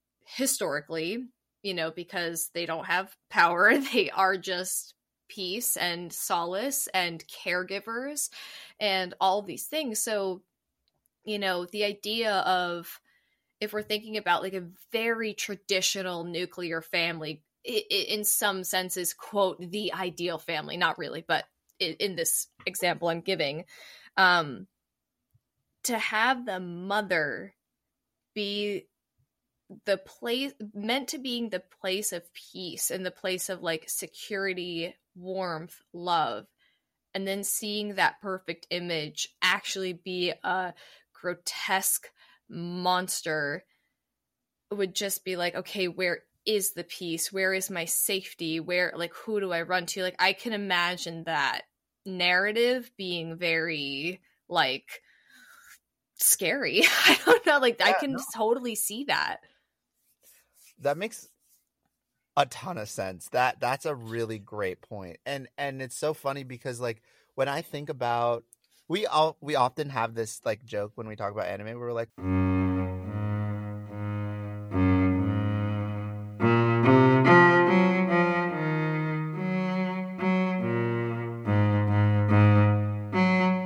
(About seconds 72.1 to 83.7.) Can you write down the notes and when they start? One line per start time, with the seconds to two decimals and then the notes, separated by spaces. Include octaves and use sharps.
72.21 F#2
73.05 G#2
73.89 G#2
74.72 F#2
75.15 G#2
76.41 A#2
76.83 C3
77.25 F3
77.67 F#3
78.09 F3
78.51 D#3
79.35 F#3
80.19 F#3
80.61 A#2
81.46 G#2
81.88 G#2
82.29 G#2
83.13 F#3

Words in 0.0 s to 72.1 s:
historically, you know, because they don't have power. They are just peace and solace and caregivers and all these things. So, you know, the idea of, if we're thinking about like a very traditional nuclear family in some senses quote the ideal family not really but in, in this example i'm giving um to have the mother be the place meant to being the place of peace and the place of like security warmth love and then seeing that perfect image actually be a grotesque monster would just be like, okay, where is the peace? Where is my safety? Where, like, who do I run to? Like, I can imagine that narrative being very, like, scary. I don't know. Like, I can no. totally see that. that makes a ton of sense that that's a really great point. and and it's so funny because like when i think about we all we often have this like joke when we talk about anime we're like